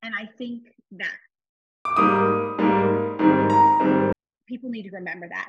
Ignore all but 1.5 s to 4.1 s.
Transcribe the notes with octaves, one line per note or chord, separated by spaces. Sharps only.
D6
G#2 G3 A#3 D#6
G#2 G3 A#3
G#2 D#3 G3 C4
A#5
G#2 D#3 G3 C4